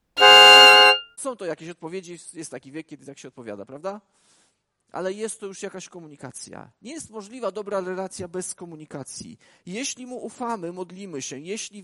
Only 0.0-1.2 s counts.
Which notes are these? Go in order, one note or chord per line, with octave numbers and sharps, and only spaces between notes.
G#4 C5 F#5 F6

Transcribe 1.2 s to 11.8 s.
są to jakieś odpowiedzi, jest taki wiek, kiedy tak się odpowiada, prawda? Ale jest to już jakaś komunikacja. Nie jest możliwa dobra relacja bez komunikacji. Jeśli mu ufamy, modlimy się. Jeśli